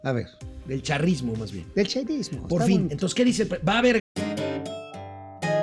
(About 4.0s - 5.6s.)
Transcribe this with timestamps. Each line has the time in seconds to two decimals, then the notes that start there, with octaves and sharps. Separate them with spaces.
4.16 D3 G#3 A#3 D#4
4.37 G2 D3 G3 C#4 D#4
4.66 E5
4.94 G2
5.42 A2 D#3 F3 G#4 D#5 G#5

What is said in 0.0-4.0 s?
A ver, del charrismo más bien. del chairismo. Por fin, bonito. entonces, ¿qué dice? ¿Va a haber